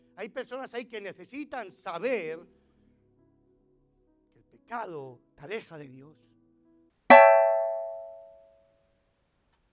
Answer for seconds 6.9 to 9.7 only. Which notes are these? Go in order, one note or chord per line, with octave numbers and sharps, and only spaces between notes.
C#5 E5 G5 A5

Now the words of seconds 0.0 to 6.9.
Hay personas ahí que necesitan saber que el pecado te aleja de Dios,